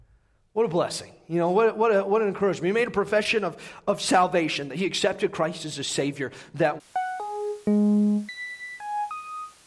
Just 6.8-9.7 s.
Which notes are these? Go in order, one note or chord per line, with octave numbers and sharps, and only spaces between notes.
F#5
G#4
G#3
B6
G#5
D#6